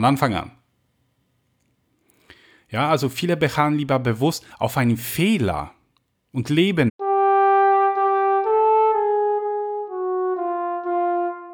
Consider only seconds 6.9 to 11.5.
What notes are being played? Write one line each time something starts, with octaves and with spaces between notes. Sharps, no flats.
G4
G4
A4
G#4
G#4
F#4
F4
F4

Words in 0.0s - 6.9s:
Anfang an. Ja, also viele beharren lieber bewusst auf einen Fehler und leben